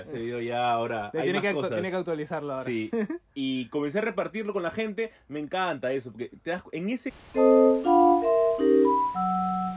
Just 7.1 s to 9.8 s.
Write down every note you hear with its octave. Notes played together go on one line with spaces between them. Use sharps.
C4 A4 C5 D#5 A5 D#6
D4 F4 F5 F#5 B5
A#4 E5 C6
C#4 D#4 G4 A#4
B5
F#3 F#5 E6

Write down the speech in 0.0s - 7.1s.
Ese video ya ahora. Hay tiene, más que cosas. tiene que actualizarlo ahora. Sí, y comencé a repartirlo con la gente, me encanta eso, porque te das, en, ese,